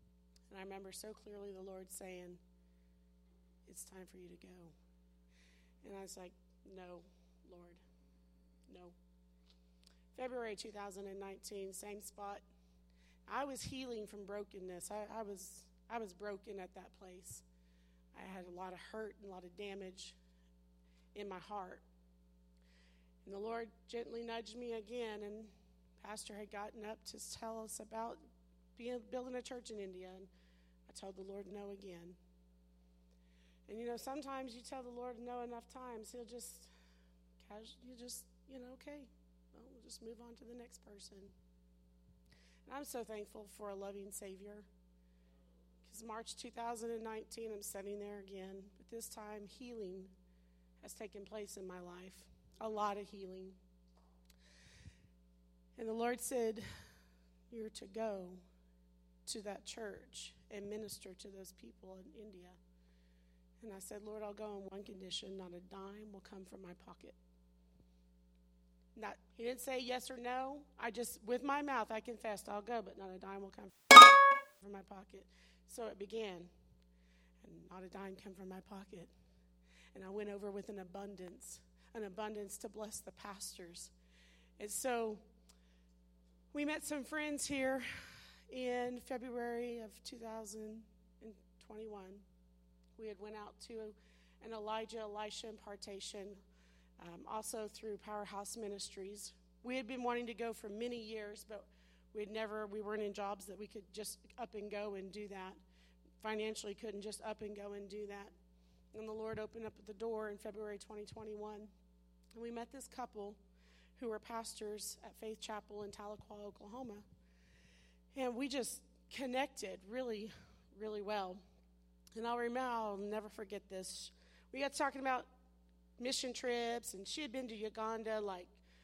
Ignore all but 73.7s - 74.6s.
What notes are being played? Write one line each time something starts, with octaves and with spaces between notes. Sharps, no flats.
C#5
D#6
C#5